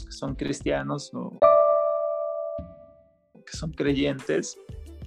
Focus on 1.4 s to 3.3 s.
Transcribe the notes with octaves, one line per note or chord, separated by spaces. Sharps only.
D5 E5 D6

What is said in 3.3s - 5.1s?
que son creyentes,